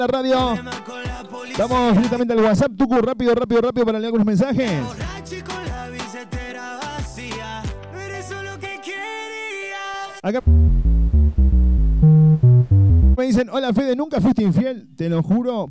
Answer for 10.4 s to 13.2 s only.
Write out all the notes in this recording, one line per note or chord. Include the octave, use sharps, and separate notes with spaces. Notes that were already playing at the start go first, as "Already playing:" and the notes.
D#2
F1
A1
D2
C2
B1
G#1
D#3
B2
G2
E2
C2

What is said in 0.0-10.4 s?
la radio. Vamos directamente al WhatsApp. Tucu, rápido, rápido, rápido para leer algunos mensajes. Acá